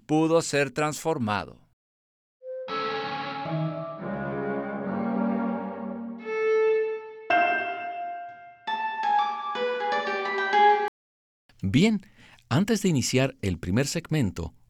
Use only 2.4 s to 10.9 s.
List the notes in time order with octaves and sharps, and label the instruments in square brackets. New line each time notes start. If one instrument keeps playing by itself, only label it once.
[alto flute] C5
[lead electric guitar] D2 C#4 [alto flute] A4 [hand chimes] E6
[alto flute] G#5
[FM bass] D#3 [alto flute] D#4 [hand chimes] D5 E5 D6
[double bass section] C#2 C#3 G3 G#3
G2 G3 A#3 C#4
[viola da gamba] A4
[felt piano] F5 G6 E7
[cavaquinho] A5
G#5
D6
B4
G#4
D5
G4
B5
G5
G#4
G4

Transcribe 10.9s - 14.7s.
Bien, antes de iniciar el primer segmento,